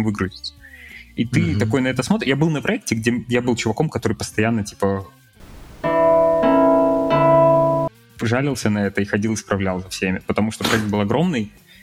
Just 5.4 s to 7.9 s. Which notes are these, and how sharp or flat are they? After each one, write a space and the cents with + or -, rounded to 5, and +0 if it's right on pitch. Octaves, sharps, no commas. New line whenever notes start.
E3 +0 D4 +5
C#4 -25 E4 +0 A#4 -10
D3 -25 E4 +0